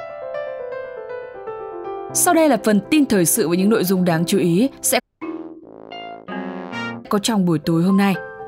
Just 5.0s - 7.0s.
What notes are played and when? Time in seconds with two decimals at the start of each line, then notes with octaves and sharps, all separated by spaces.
5.21 E2 D#4 E4 F#4
5.63 A1
5.92 F5
6.28 F2 F#3 G3 C4
6.72 A#2 A#4